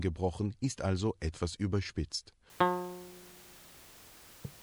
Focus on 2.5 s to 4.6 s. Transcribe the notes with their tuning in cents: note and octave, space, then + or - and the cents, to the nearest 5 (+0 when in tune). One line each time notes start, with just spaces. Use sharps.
F3 +45